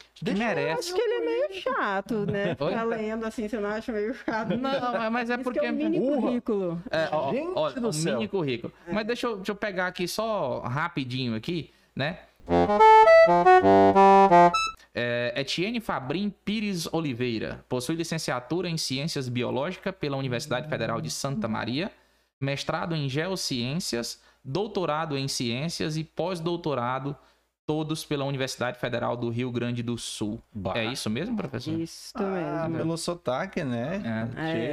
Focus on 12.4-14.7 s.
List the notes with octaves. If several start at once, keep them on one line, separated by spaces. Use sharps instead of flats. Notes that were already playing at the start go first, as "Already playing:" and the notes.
F2
G#3
A4
E5
F3
F#4
G2
G3
F3
E6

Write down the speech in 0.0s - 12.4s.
Deixa eu merece. Acho que ele é meio chato, né? Oi? Ficar lendo assim, você não acha meio chato? Não, mas é Isso porque que é um mini currículo. É, ó, Gente olha, do um céu. mini currículo. Mas deixa eu, deixa eu pegar aqui só rapidinho aqui, né?